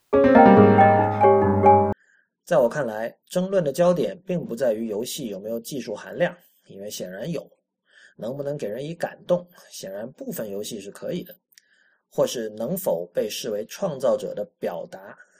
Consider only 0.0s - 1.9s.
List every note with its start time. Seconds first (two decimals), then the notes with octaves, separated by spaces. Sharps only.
0.13 C#4 G#4
0.24 C4
0.35 A#3 D#5 G5
0.46 G3
0.56 G#2 G#4
0.78 D#5 G5
0.99 D#4
1.21 G4 C#5 G#5
1.42 G2 D#4
1.63 G4 C#5 G#5